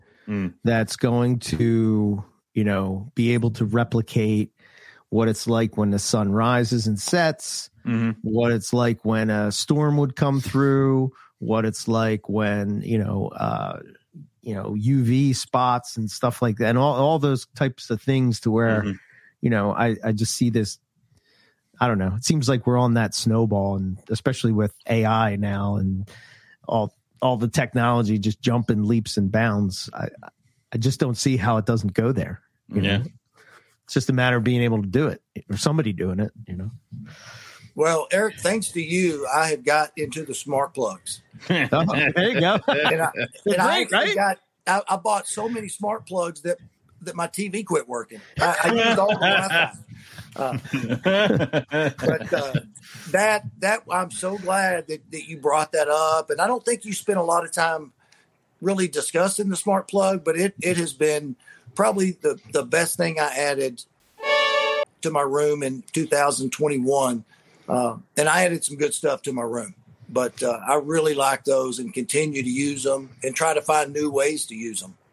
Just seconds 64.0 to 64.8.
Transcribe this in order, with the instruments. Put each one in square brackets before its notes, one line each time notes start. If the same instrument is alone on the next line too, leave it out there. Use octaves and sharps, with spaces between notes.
[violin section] A4 C#5 D5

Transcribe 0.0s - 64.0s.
Mm. that's going to, you know, be able to replicate what it's like when the sun rises and sets, mhm. what it's like when a storm would come through, what it's like when, you know, uh, you know, UV spots and stuff like that, and all, all those types of things to where, Mhm. you know, I, I just see this. I don't know. It seems like we're on that snowball, and especially with AI now and all all the technology just jumping leaps and bounds. I I just don't see how it doesn't go there. You know? It's just a matter of being able to do it or somebody doing it. You know. Well, Eric, thanks to you, I have got into the smart plugs. Oh, there you go. And I, and I great, right? got I, I bought so many smart plugs that that my TV quit working. I, I used all the Wi-Fi. Uh, but uh, that that I'm so glad that, that you brought that up, and I don't think you spent a lot of time really discussing the smart plug, but it it has been probably the the best thing I added